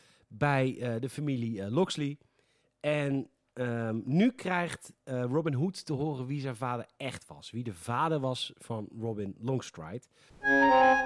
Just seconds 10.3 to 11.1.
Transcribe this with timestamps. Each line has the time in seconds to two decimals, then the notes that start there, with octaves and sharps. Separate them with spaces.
10.43 C#3 G#5
10.62 A#5
10.67 C4
10.81 G#5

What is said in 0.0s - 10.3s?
bij de familie Loxley. En um, nu krijgt Robin Hood te horen wie zijn vader echt was. Wie de vader was van Robin Longstride.